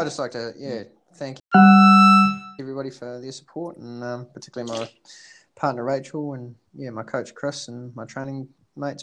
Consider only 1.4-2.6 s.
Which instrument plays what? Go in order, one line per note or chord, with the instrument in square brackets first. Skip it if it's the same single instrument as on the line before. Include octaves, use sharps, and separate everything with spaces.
[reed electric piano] G3 F#5 F#6 [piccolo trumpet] E6